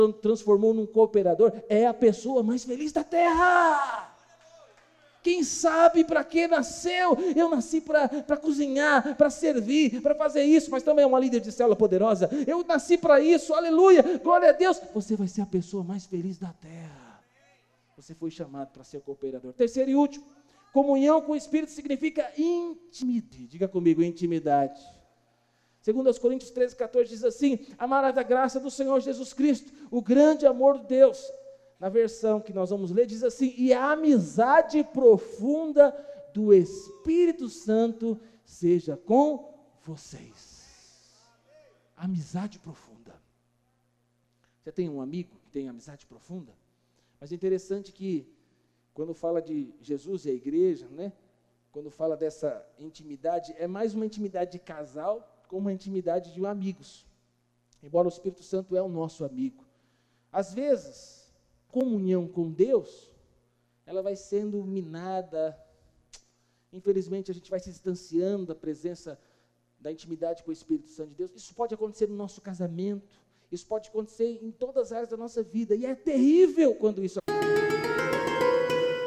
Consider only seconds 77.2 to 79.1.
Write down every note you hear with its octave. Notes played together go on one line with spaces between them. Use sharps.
G#4
G#4
A4
A4
A#4
C5
C#5
C5
B4
B4